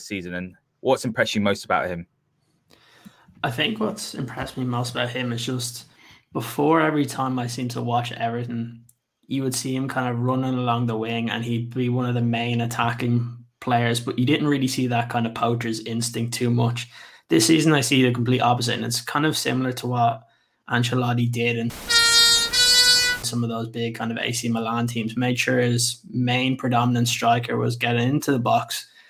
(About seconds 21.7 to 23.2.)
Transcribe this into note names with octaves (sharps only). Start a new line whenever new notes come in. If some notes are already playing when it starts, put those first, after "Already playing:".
A#4
B4